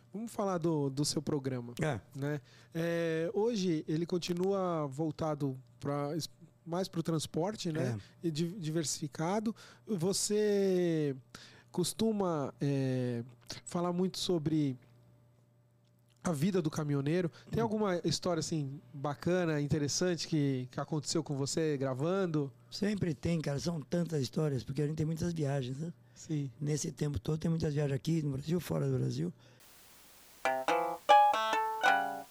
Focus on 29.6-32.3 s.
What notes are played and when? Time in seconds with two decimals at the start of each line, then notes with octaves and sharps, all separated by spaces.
30.45 C3
30.68 E3 F3
31.09 D5 G#5
31.34 A3
31.53 A4
31.83 C#3 G3 F#5